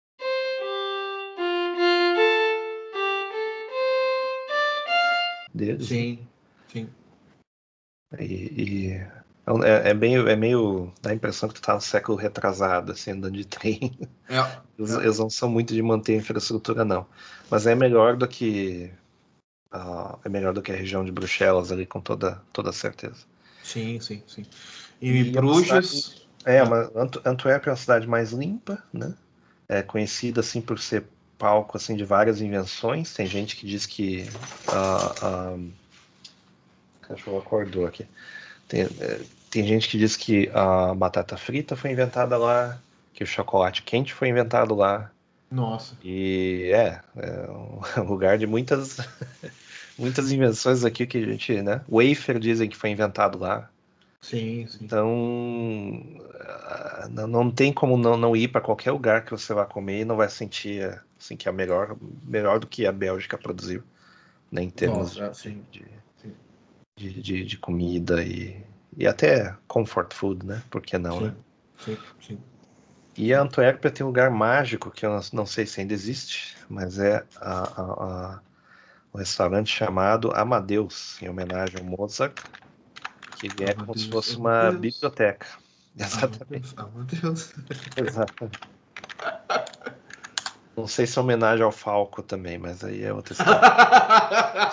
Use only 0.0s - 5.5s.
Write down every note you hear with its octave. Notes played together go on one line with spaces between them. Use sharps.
C5
G4
F4
F4
A4
G4
A4
C5
D5
F5